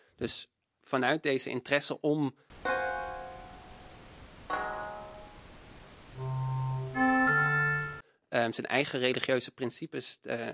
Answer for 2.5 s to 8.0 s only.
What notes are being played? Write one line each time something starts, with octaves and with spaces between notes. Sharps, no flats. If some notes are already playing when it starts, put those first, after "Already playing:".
F#4 C5 F5 G#5
F#3 G#3
C3
C4 A4
D3 F6